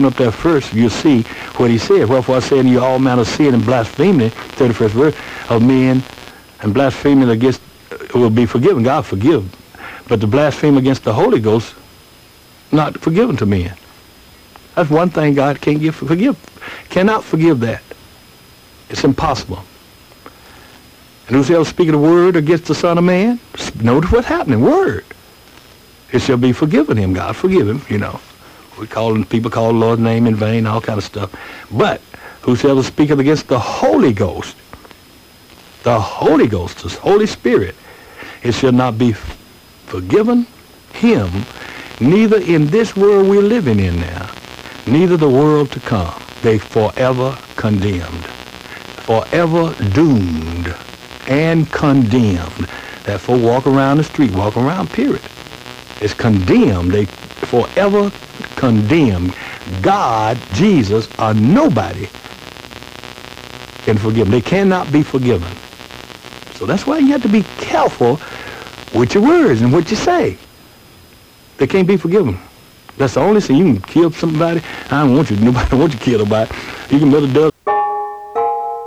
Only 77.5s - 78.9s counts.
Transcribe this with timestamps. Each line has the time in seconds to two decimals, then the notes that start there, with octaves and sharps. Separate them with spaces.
77.67 G#4 D#5 G#5 C6
78.35 A#4 F5 G#5 C6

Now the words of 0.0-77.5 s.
up there first, you'll see what he said. Wherefore I say unto you all manner of sin and blasphemy, 31st verse, of men and blasphemy against uh, will be forgiven. God forgive. But the blasphemy against the Holy Ghost not forgiven to men. That's one thing God can't give, forgive, cannot forgive that. It's impossible. And whosoever speaketh a word against the Son of Man, notice what's happening, word. It shall be forgiven him. God forgive him, you know. We call him, people call the Lord's name in vain, all kind of stuff. But whosoever speaketh against the Holy Ghost, the Holy Ghost, the Holy Spirit, it shall not be forgiven him, neither in this world we're living in now, neither the world to come. They forever condemned, forever doomed and condemned. Therefore, walk around the street, walk around, period. It's condemned. They forever condemned. God, Jesus, or nobody can forgive them. They cannot be forgiven. So that's why you have to be careful with your words and what you say. They can't be forgiven. That's the only thing. You can kill somebody. I don't want you. Nobody want you to kill nobody. You can do,